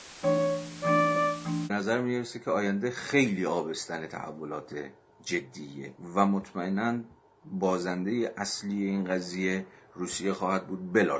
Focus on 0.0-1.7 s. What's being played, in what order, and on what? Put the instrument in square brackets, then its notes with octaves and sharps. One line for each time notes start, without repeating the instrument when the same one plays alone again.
[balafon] E3 A3 D4 [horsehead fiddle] C#5
[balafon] E3 A3 D4 [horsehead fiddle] D5
[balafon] E3 A3 D4